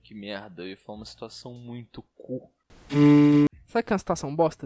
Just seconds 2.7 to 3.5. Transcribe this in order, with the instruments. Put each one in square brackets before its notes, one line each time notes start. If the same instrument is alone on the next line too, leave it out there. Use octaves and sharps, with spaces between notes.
[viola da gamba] D3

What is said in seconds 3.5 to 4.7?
Sabe que é uma situação bosta?